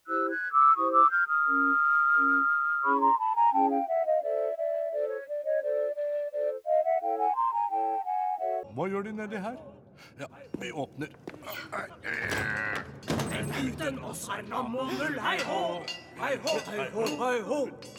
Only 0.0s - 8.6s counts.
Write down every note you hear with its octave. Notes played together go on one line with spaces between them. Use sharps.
E4 G4 C5 E6 F#6
F#6 G#6
D6 E6
E4 G4 C5 C#6 D#6
D6 E6
F6 G6
D#6 F6
C#4 F4 A#4
C#4 F4 A#4
C#4 E4 G#4 C#5 B5 C#6
A#5 C6
A5 B5
G#5 A#5
C#4 E4 G#4 C#5 G5 A5
F5 G5
E5 F#5
D#5 F5
F4 A4 C5 D5 E5
D5 E5
F4 A4 C5 D5
C#5
D5
C#5 D#5
F4 A4 C5 D5
D5
F4 A4 C5 D5
D#5 F5
E5 F#5
E4 A4 C#5 F5 G5
F#5 G#5
A#5 C6
G#5 A#5
E4 A4 C#5 G5 A5
F#5 G#5
F#4 A4 C#5 E5 F#5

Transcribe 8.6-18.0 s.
Hva gjør de nedi her? Ja, vi åpner. Uten oss er Nammo null. Hei hå! Hei hå, hei hå, hei hå!